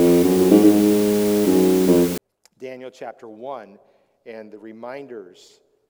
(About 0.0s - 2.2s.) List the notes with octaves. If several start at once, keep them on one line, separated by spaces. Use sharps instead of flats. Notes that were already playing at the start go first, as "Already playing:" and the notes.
Already playing: F2
F#2
F#2
G#2
G#2
F#2
F2